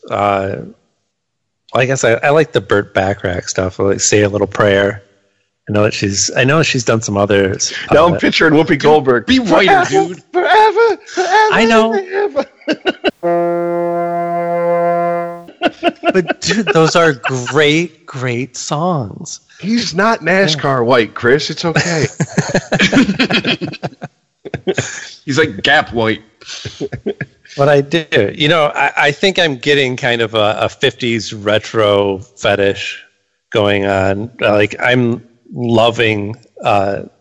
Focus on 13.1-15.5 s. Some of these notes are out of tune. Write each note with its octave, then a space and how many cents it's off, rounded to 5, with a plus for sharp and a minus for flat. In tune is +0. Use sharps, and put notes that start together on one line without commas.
F3 -25